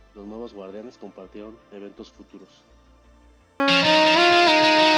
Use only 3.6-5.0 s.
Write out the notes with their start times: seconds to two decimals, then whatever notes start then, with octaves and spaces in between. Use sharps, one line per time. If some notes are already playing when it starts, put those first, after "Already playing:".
Already playing: C#4
3.69 F3
3.85 F3 D#4
3.95 F#3
4.06 F3
4.16 F#3 F4
4.32 G#3
4.47 G#3 D#4
4.64 G#3
4.78 F#3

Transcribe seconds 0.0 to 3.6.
los nuevos guardianes compartieron eventos futuros.